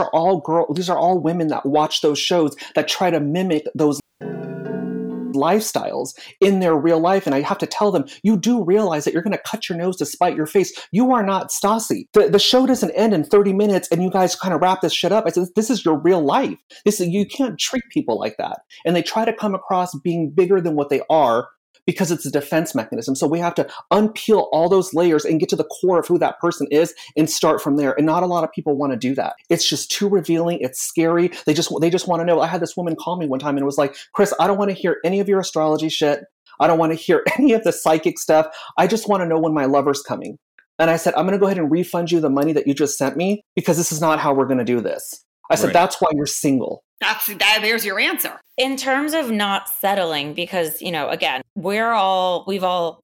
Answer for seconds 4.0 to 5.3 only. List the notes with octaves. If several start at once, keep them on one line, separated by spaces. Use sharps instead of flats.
D3 F3 G#3 C4 G#4 A#4
G4
G4
F#3 B3 D4 G4 A4
G3 B3 D4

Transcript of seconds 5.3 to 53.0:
lifestyles in their real life. And I have to tell them, you do realize that you're going to cut your nose to spite your face. You are not Stassi. The, the show doesn't end in 30 minutes and you guys kind of wrap this shit up. I said, this is your real life. This is, you can't treat people like that. And they try to come across being bigger than what they are because it's a defense mechanism. So we have to unpeel all those layers and get to the core of who that person is and start from there. And not a lot of people want to do that. It's just too revealing. It's scary. They just they just want to know. I had this woman call me one time and it was like, Chris, I don't want to hear any of your astrology shit. I don't want to hear any of the psychic stuff. I just want to know when my lover's coming. And I said, I'm going to go ahead and refund you the money that you just sent me because this is not how we're going to do this. I said, right. that's why you're single. That's that. There's your answer. In terms of not settling, because you know, again, we're all we've all